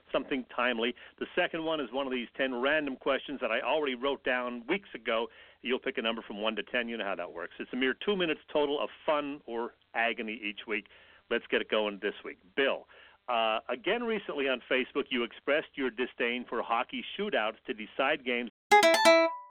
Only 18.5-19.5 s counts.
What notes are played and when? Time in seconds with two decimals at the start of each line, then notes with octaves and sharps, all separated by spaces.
18.71 G#4
18.83 E4
18.94 A5
19.05 E4